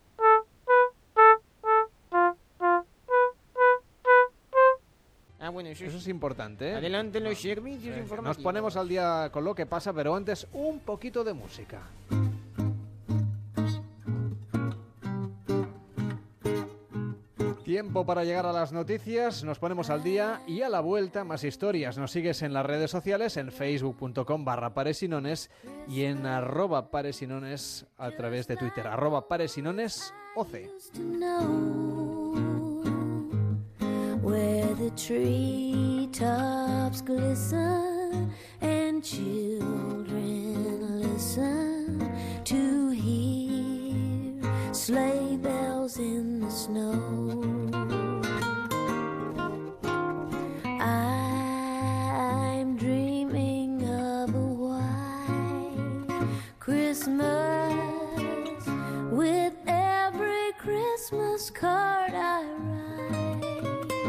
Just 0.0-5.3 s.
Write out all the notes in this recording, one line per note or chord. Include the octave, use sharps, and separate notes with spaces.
A4
B4
A4
A4
F4
F4
B4
B4
B4
C5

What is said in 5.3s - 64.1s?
Ah, bueno, eso, Eso es... es importante, ¿eh? Adelante los servicios Eh, informativos. Nos ponemos al día con lo que pasa, pero antes un poquito de música. Tiempo para llegar a las noticias, nos ponemos al día y a la vuelta más historias. Nos sigues en las redes sociales, en facebook.com barra paresinones y en arroba paresinones a través de Twitter, arroba paresinones OC. Sleigh bells in the snow. I'm dreaming of a white Christmas with every Christmas card I write.